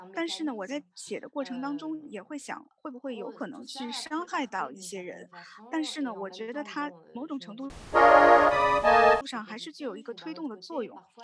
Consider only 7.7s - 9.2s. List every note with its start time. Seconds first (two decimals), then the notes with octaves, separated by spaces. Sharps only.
7.94 D4 F4 G#4 A#4 C#5 D#5
8.51 C#3 D5 B5 D#6
8.84 A3 A#3 D#5 G#5 A5